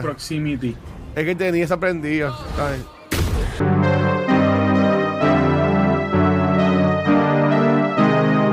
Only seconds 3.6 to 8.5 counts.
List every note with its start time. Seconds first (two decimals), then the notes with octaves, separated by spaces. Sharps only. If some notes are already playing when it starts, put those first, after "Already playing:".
Already playing: G2 D3 F#3
3.82 C5
4.28 G2 D#3 G3 C4 D#5
4.74 D#5
5.20 F2 D3 G3 E5
6.12 F#2 D3 F#3
6.58 D#5
7.04 D3 G3 A#3 D4 D#5
7.50 E5
7.96 C3 D#3 G#3 D#5